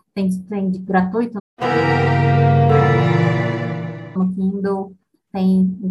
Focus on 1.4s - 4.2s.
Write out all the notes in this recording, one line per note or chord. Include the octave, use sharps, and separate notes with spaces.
G2 C#3 E3 A#3 B3 G4 A#4
A#2 D3 E3 D5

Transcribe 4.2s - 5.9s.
no Kindle, tem em